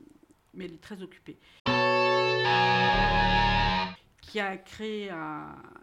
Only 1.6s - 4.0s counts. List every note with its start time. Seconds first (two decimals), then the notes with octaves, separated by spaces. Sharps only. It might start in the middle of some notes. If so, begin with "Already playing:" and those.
1.67 B2 A4 C#5 A5
2.45 F#2 G#5
2.94 D1